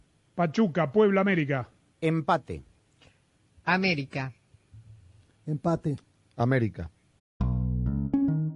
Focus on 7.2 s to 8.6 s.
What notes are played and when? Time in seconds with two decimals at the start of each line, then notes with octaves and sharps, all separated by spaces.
7.41 B1
7.86 C#2
8.14 C#4
8.28 D#3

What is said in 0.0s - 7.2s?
Pachuca, Puebla, América. Empate. América. Empate. América.